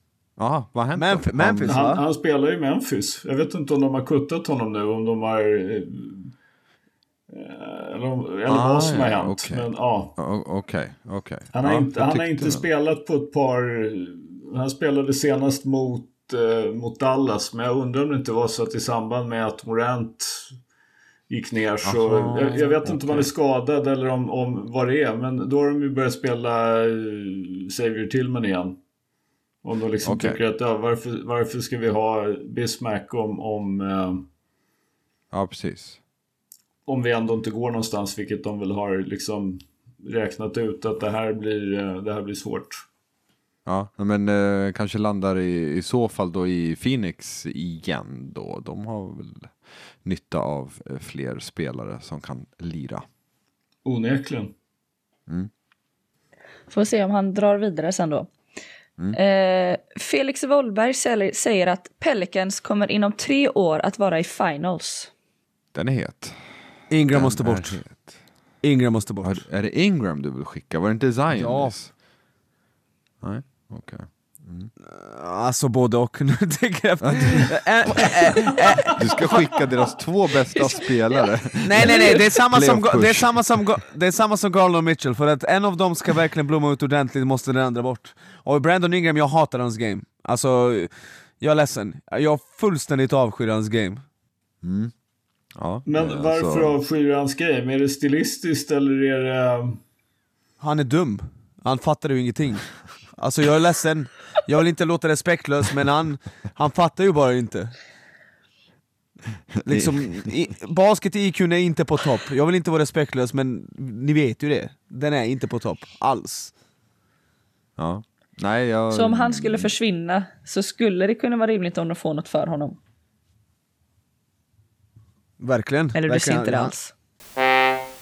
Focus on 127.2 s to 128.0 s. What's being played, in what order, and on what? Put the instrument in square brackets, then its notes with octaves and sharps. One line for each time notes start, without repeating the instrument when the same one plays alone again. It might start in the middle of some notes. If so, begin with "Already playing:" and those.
[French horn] C3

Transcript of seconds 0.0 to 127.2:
Ja, vad hände? Memf- Memphis, Han- va? Han, han spelar i Memphis. Jag vet inte om de har kuttat honom nu, om de har... eh, Eller, eller Ah, vad som har hänt. okej. Men ja. Okej, okej. Han har Ja, inte, han har inte det. spelat på ett par... Han spelade senast mot, eh, mot Dallas. Men jag undrar om det inte var så att i samband med att Morant gick ner så... Aha, jag, jag vet inte om han är skadad eller om, om vad det är. Men då har de ju börjat spela eh, Xavier Tillman igen. Om de liksom Okej. tycker att ja, varför, varför ska vi ha Bismack om, om, eh, Ja, precis. Om vi ändå inte går någonstans. Vilket de väl har liksom räknat ut att det här blir, eh, det här blir svårt. Ja, men eh, kanske landar i, i så fall då i Phoenix igen då. De har väl nytta av eh, fler spelare som kan lira. Onekligen. Får se om han drar vidare sen då. Eh, Felix Wollberg säger att Pelicans kommer inom tre år att vara i finals. Den är het. Ingram måste bort. Ingram måste bort. Har- Är det Ingram du vill skicka? Var det inte Zion? Ja. Nej, okej. Alltså både och. Nu tänker jag Du ska skicka deras två bästa spelare. Nej nej nej, det är samma som, det är samma som, det är samma som Garland och Mitchell, för att en av dem ska verkligen blomma ut ordentligt måste den andra bort. Och Brandon Ingram, jag hatar hans game. Alltså, jag är ledsen. Jag fullständigt avskyr hans game. Ja, Men eh, varför så- avskyr hans game? Är det stilistiskt eller är det... Han är dum. Han fattar ju ingenting. Alltså jag är ledsen, jag vill inte låta respektlös men han, han fattar ju bara inte. Liksom, i, basket IQ är inte på topp, jag vill inte vara respektlös men ni vet ju det. Den är inte på topp, alls. Ja. Nej, jag... Så om han skulle försvinna så skulle det kunna vara rimligt om de får något för honom. Verkligen. Eller du ser verkligen. inte det alls.